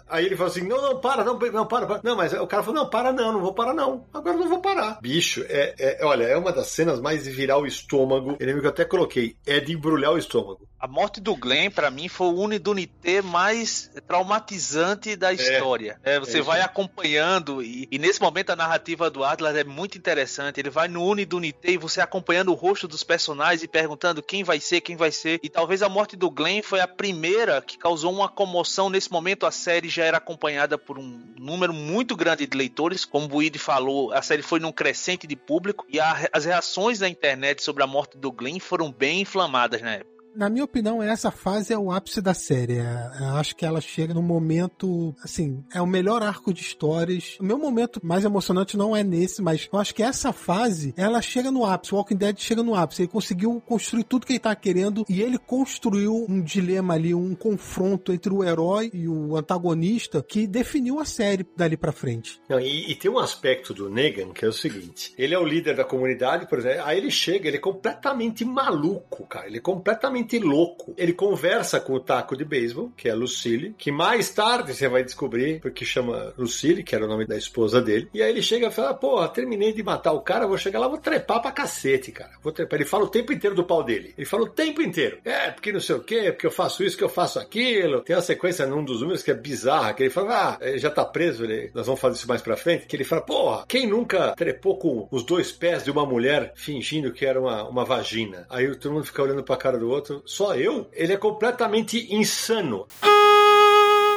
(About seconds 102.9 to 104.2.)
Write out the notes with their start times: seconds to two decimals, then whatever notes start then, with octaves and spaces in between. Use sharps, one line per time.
103.03 G#4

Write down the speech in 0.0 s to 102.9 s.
Aí ele fala assim: não, não, para, não, não, para, para. Não, mas o cara falou: não, para não, não vou parar não. Agora não vou parar. Bicho, é, é olha, é uma das cenas mais de virar o estômago. Ele que eu até coloquei, é de embrulhar o estômago. A morte do Glenn, para mim, foi o unidunité mais traumatizante da história. É, é você é vai acompanhando, e, e, nesse momento a narrativa do Adler é muito interessante. Ele vai no unidunité e você acompanhando o rosto dos personagens e perguntando quem vai ser, quem vai ser. E talvez a morte do Glenn foi a primeira que causou uma comoção. Nesse momento a série já era acompanhada por um número muito grande de leitores. Como o Buide falou, a série foi num crescente de público e a, as reações da internet sobre a morte do Glenn foram bem inflamadas na época na minha opinião, essa fase é o ápice da série. É, eu acho que ela chega num momento, assim, é o melhor arco de histórias. O meu momento mais emocionante não é nesse, mas eu acho que essa fase, ela chega no ápice. O Walking Dead chega no ápice. Ele conseguiu construir tudo que ele tá querendo e ele construiu um dilema ali, um confronto entre o herói e o antagonista que definiu a série dali para frente. Não, e, e, tem um aspecto do Negan que é o seguinte: ele é o líder da comunidade, por exemplo, aí ele chega, ele é completamente maluco, cara. Ele é completamente completamente louco. Ele conversa com o taco de beisebol, que é Lucille, que mais tarde você vai descobrir porque chama Lucille, que era o nome da esposa dele. E aí ele chega e fala: Pô, terminei de matar o cara, vou chegar lá, vou trepar pra cacete, cara. Vou trepar. Ele fala o tempo inteiro do pau dele. Ele fala o tempo inteiro. É, porque não sei o quê, porque eu faço isso, que eu faço aquilo. Tem uma sequência num dos números que é bizarra, que ele fala: Ah, ele já tá preso, ele... nós vamos fazer isso mais pra frente. Que ele fala: Porra, quem nunca trepou com os dois pés de uma mulher fingindo que era uma, uma vagina? Aí todo mundo fica olhando pra cara do outro só eu, ele é completamente insano.